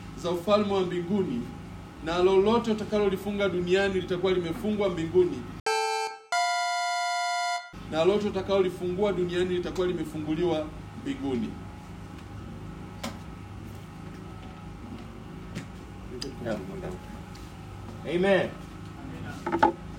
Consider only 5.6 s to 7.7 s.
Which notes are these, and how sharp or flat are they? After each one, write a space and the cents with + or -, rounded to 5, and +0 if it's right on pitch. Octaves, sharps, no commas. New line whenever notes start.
A4 +0 G5 +20
F5 +10 B5 +0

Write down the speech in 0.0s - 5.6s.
za ufalme wa mbinguni, na lolote utakalolifunga duniani litakuwa limefungwa mbinguni,